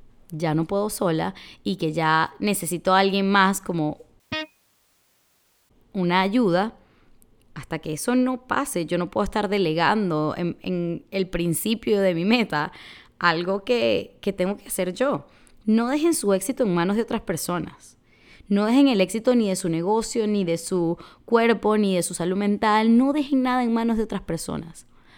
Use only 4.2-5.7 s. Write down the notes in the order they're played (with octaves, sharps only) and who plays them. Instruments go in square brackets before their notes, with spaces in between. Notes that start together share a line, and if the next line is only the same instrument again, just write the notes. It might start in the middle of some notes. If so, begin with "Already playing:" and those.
[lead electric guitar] D#4